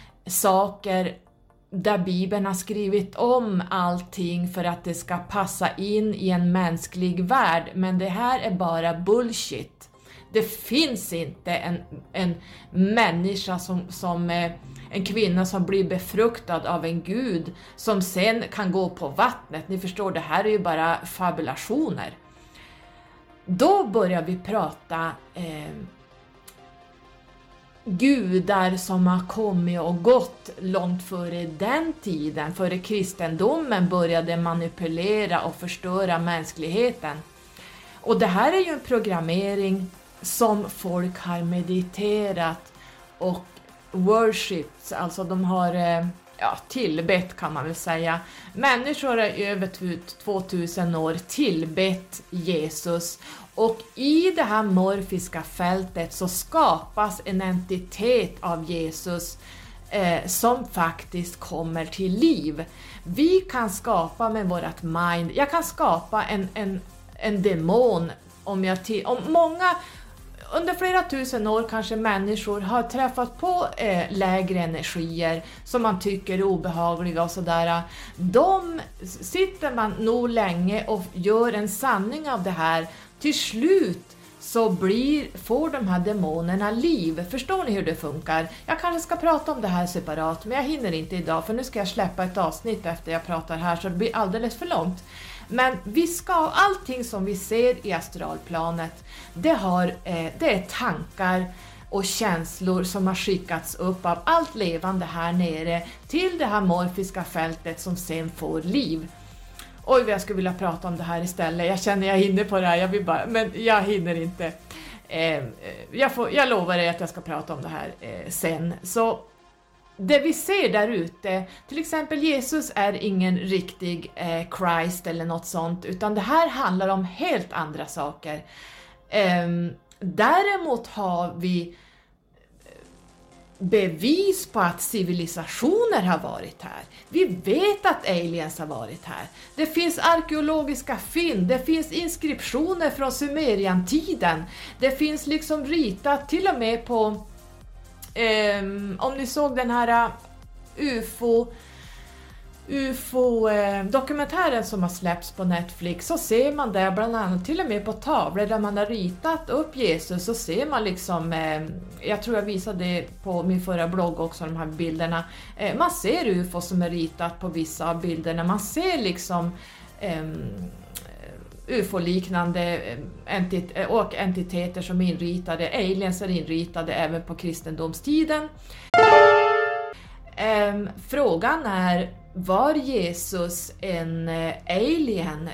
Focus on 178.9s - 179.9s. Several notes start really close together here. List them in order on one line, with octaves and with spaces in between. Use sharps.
F5 A4 A5 G#4 D5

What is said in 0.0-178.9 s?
saker där Bibeln har skrivit om allting för att det ska passa in i en mänsklig värld, men det här är bara bullshit. Det finns inte en, en människa som, som eh, en kvinna som blir befruktad av en gud som sen kan gå på vattnet. Ni förstår, det här är ju bara fabulationer. Då börjar vi prata eh, gudar som har kommit och gått långt före den tiden, före kristendomen började manipulera och förstöra mänskligheten. Och det här är ju en programmering som folk har mediterat och worshipped, alltså de har eh, ja, tillbett kan man väl säga. Människor har i över 2000 år tillbett Jesus och i det här morfiska fältet så skapas en entitet av Jesus eh, som faktiskt kommer till liv. Vi kan skapa med vårt mind, jag kan skapa en, en, en demon om jag till, om många under flera tusen år kanske människor har träffat på eh, lägre energier som man tycker är obehagliga och sådär. De sitter man nog länge och gör en sanning av det här. Till slut så blir, får de här demonerna liv. Förstår ni hur det funkar? Jag kanske ska prata om det här separat, men jag hinner inte idag för nu ska jag släppa ett avsnitt efter jag pratar här så det blir alldeles för långt. Men vi ska, allting som vi ser i astralplanet, det, har, eh, det är tankar och känslor som har skickats upp av allt levande här nere till det här morfiska fältet som sen får liv. Oj vad jag skulle vilja prata om det här istället, jag känner jag hinner på det här, jag vill bara, men jag hinner inte. Eh, eh jag, får, jag lovar dig att jag ska prata om det här eh, sen. Så det vi ser där ute, till exempel Jesus är ingen riktig eh, Christ eller något sånt, utan det här handlar om helt andra saker. Eh, däremot har vi eh, bevis på att civilisationer har varit här. Vi vet att aliens har varit här. Det finns arkeologiska fynd, det finns inskriptioner från Sumeriantiden, det finns liksom ritat till och med på Um, om ni såg den här äh, UFO UFO-dokumentären äh, som har släppts på Netflix så ser man där bland annat till och med på tavlor där man har ritat upp Jesus så ser man liksom, eh, jag tror jag visade det på min förra blogg också, de här bilderna. Eh, man ser UFO som är ritat på vissa av bilderna, man ser liksom eh, ufo-liknande entit eh, eh, och entiteter som är inritade, aliens är inritade även på kristendomstiden.